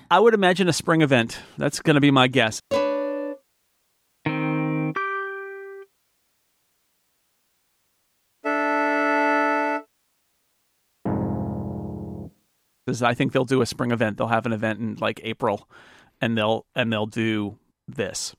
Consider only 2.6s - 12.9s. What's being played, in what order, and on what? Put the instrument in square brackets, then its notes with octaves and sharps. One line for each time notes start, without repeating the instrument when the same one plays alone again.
[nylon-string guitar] D4 B4 C#5
[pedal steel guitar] D#3 C4
G4 D6 G6
[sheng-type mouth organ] D4 A4 E5
[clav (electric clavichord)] C2 F2 G#2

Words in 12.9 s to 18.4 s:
Is I think they'll do a spring event. They'll have an event in like April, and they'll and they'll do this.